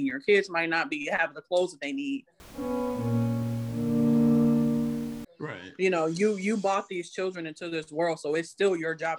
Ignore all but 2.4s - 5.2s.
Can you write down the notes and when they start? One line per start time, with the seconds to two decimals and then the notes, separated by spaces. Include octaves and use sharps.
2.53 B3 C#4
2.99 A#2 C#4
3.71 D3 A#3